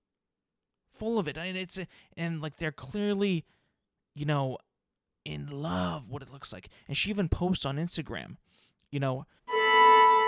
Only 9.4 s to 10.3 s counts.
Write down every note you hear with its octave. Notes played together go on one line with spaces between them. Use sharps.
A4 B5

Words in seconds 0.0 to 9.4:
full of it, and it's and like they're clearly, you know, in love. What it looks like, and she even posts on Instagram, you know,